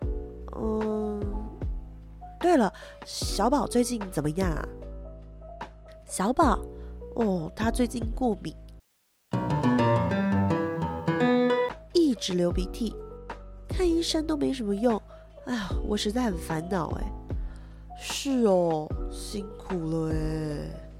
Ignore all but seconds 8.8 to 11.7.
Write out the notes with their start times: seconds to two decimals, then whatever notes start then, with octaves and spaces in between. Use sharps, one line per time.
9.33 B1
9.50 D2
9.63 B2
9.79 A#2
9.96 F2
10.11 G3
10.32 G2
10.50 E3
10.82 E2
11.08 E3
11.20 B3
11.50 B4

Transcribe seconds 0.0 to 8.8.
嗯，对了，小宝最近怎么样啊？小宝，哦，他最近过敏，